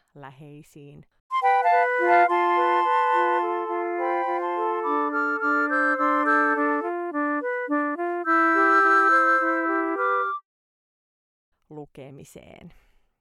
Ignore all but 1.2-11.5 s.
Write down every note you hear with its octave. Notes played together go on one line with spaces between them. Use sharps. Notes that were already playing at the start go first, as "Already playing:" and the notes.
C6
B4 G5 B5
F5 A5
B4
F4
F5 A5
F4 A5 C6
B4
B4
F4
A4
F4
C5 G5 B5
F4
A5 C6
A4
D4 B5 D6
A4 D6 F6
D4 D6 F6
C5 E6 G6
D4 C6 E6
A4 E6 G6
D4
F4
D4
B4
D4
F4
E4 E6 G6
G4
E4
C5
E4
G4
B4 D6 F6